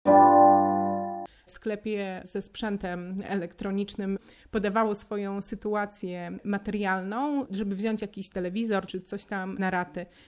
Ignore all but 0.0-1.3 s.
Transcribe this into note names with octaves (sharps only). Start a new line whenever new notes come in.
G2 G3 D4 F4